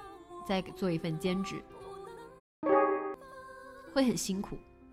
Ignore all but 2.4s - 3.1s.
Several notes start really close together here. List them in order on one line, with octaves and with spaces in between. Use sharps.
D#4 C#5 G4 G#4